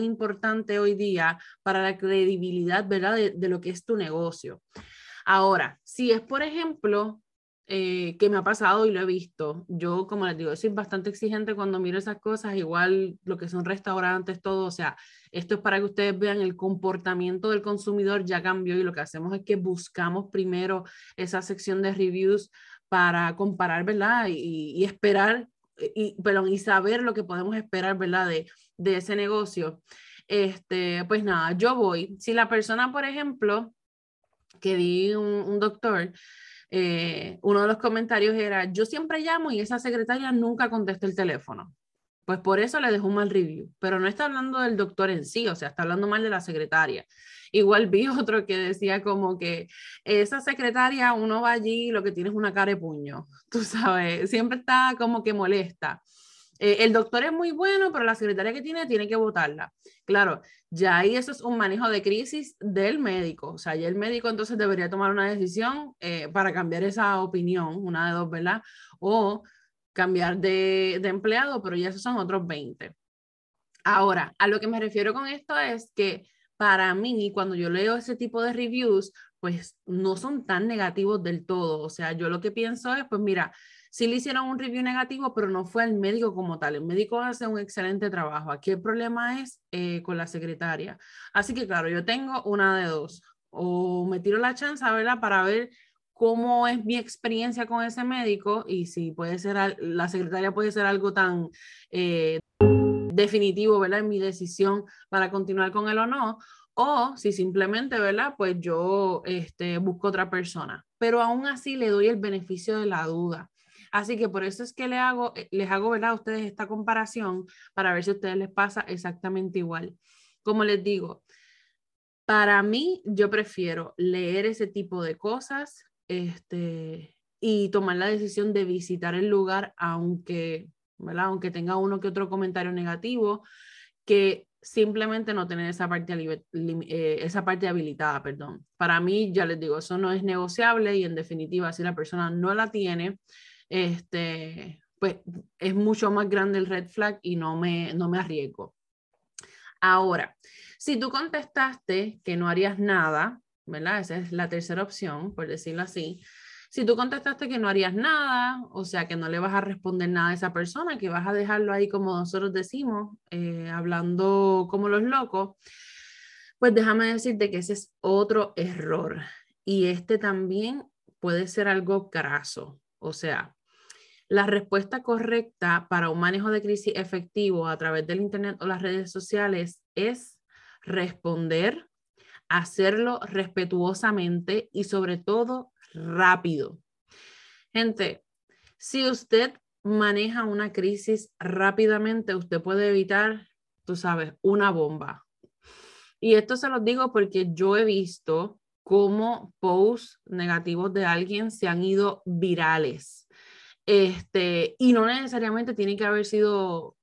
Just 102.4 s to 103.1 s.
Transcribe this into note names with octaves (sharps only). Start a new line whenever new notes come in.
G#2 G#3 C4 G#4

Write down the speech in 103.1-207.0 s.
definitivo, ¿verdad? En mi decisión para continuar con él o no. O si simplemente, ¿verdad? Pues yo este, busco otra persona. Pero aún así le doy el beneficio de la duda. Así que por eso es que le hago, eh, les hago ¿verdad? a ustedes esta comparación para ver si a ustedes les pasa exactamente igual. Como les digo, para mí yo prefiero leer ese tipo de cosas este, y tomar la decisión de visitar el lugar, aunque, ¿verdad? aunque tenga uno que otro comentario negativo, que simplemente no tener esa parte, eh, esa parte habilitada, perdón. Para mí, ya les digo, eso no es negociable y en definitiva, si la persona no la tiene, este, pues es mucho más grande el red flag y no me, no me arriesgo. Ahora, si tú contestaste que no harías nada, ¿verdad? Esa es la tercera opción, por decirlo así. Si tú contestaste que no harías nada, o sea, que no le vas a responder nada a esa persona, que vas a dejarlo ahí como nosotros decimos, eh, hablando como los locos, pues déjame decirte que ese es otro error. Y este también puede ser algo craso. O sea, la respuesta correcta para un manejo de crisis efectivo a través del Internet o las redes sociales es responder, hacerlo respetuosamente y sobre todo rápido. Gente, si usted maneja una crisis rápidamente, usted puede evitar, tú sabes, una bomba. Y esto se lo digo porque yo he visto cómo posts negativos de alguien se han ido virales. Este, y no necesariamente tiene que haber sido